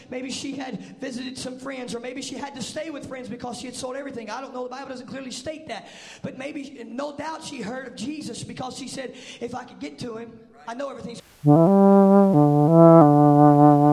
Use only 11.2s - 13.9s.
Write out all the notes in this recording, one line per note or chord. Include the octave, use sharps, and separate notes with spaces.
D3
E3
G3
D3
E3
D3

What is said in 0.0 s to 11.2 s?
Maybe she had visited some friends, or maybe she had to stay with friends because she had sold everything. I don't know. The Bible doesn't clearly state that. But maybe, no doubt, she heard of Jesus because she said, if I could get to him, I know everything's